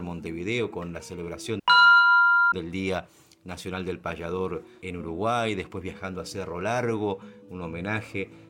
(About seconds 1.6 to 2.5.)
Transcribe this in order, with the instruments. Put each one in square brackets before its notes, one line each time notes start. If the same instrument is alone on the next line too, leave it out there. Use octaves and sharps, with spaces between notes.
[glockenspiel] B5 F6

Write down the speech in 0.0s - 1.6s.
en Montevideo con la celebración